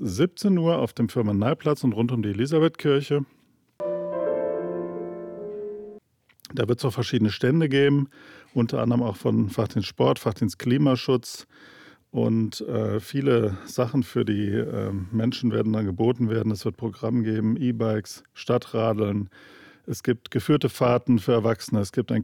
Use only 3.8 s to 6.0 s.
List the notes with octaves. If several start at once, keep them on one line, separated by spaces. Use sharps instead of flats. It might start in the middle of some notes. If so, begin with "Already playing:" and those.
Already playing: F3 B4 D5
E4 C5
D5
A4 C5
F3 F4
F4
A3
G#3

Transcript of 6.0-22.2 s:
Da wird es auch verschiedene Stände geben, unter anderem auch von Fachdienst Sport, Fachdienst Klimaschutz. Und äh, viele Sachen für die äh, Menschen werden dann geboten werden. Es wird Programm geben, E-Bikes, Stadtradeln. Es gibt geführte Fahrten für Erwachsene, es gibt ein